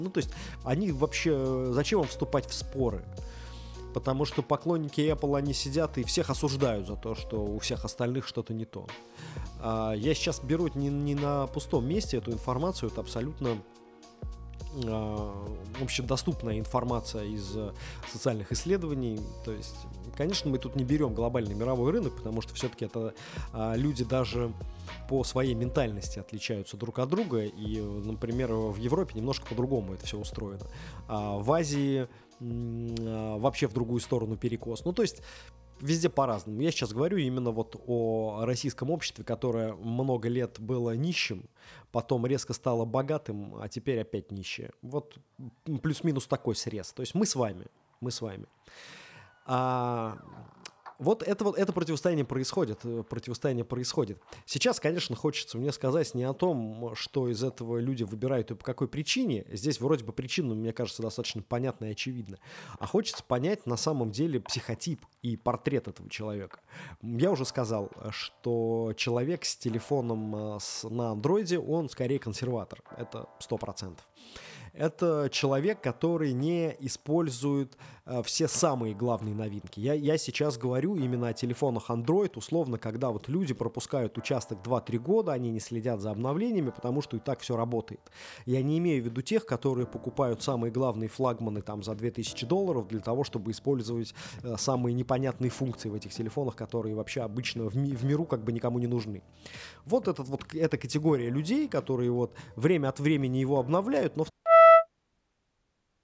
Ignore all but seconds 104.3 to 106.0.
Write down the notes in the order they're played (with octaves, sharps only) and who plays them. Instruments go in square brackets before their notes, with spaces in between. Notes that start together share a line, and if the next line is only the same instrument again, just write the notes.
[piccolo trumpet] E5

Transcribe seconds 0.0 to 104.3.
Ну, то есть, они вообще, э, зачем вам вступать в споры? Потому что поклонники Apple, они сидят и всех осуждают за то, что у всех остальных что-то не то. А, я сейчас беру не, не на пустом месте эту информацию, это абсолютно а, общедоступная информация из социальных исследований. То есть, конечно, мы тут не берем глобальный мировой рынок, потому что все-таки это а, люди даже по своей ментальности отличаются друг от друга. И, например, в Европе немножко по-другому это все устроено. А в Азии вообще в другую сторону перекос. Ну, то есть везде по-разному. Я сейчас говорю именно вот о российском обществе, которое много лет было нищим, потом резко стало богатым, а теперь опять нищее. Вот плюс-минус такой срез. То есть мы с вами, мы с вами. А, вот это вот это противостояние происходит, э, противостояние происходит. Сейчас, конечно, хочется мне сказать не о том, что из этого люди выбирают и по какой причине. Здесь вроде бы причина, мне кажется, достаточно понятна и очевидна. А хочется понять на самом деле психотип и портрет этого человека. Я уже сказал, что человек с телефоном э, на андроиде, он скорее консерватор. Это сто процентов это человек, который не использует э, все самые главные новинки. Я, я сейчас говорю именно о телефонах Android, условно, когда вот люди пропускают участок 2-3 года, они не следят за обновлениями, потому что и так все работает. Я не имею в виду тех, которые покупают самые главные флагманы там за 2000 долларов для того, чтобы использовать э, самые непонятные функции в этих телефонах, которые вообще обычно в, ми в миру как бы никому не нужны. Вот, этот, вот эта категория людей, которые вот время от времени его обновляют, но в